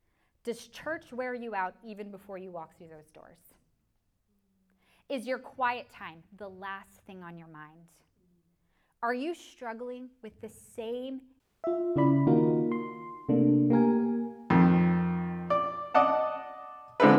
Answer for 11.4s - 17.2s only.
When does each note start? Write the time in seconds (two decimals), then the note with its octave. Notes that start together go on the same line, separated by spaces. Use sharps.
11.64 F4 E5
11.96 C#3 E4 D5 B5
12.27 D#3 A#3 D#4 F4 F#4 A#4
12.72 C6
13.29 C3 A3 A#3 D4
13.70 A#3 G4 A#4 G#5
14.50 F2 D#3
15.50 D5
15.94 D5 D#5 F#5 A5
17.00 D3 G#3 C4 A4 B4